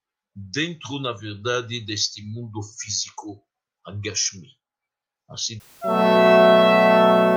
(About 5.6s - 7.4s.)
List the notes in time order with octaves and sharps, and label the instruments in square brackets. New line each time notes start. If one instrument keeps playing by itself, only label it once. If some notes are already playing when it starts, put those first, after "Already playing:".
[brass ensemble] B2 F#3 A3 E5